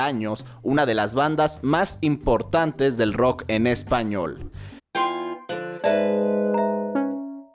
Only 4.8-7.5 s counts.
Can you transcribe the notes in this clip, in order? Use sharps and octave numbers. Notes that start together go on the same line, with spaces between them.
E2 F4 G5 G#5 C6
D3 F3 F#6
G#2 G#3 B4 D5 E5 A5
E5 A#5
C#4